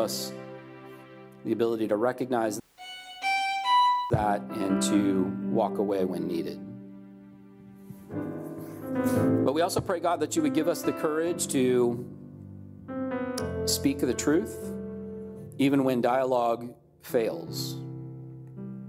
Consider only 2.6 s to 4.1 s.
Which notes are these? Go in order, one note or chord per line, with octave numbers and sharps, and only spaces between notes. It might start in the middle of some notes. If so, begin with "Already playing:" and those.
F#5
G5
B5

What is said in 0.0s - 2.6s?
us the ability to recognize